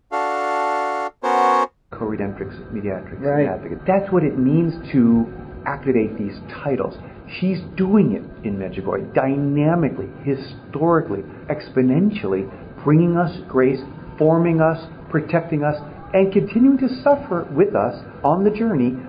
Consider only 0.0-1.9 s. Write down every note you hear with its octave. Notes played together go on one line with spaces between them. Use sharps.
D4 F#4 A4 F5
B3 C#4 F#4 A#4 C5 C#5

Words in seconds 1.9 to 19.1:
co-redemptrix, mediatrix, right. advocate. That's what it means to activate these titles. She's doing it in Medjugorje, dynamically, historically, exponentially, bringing us grace, forming us, protecting us, and continuing to suffer with us on the journey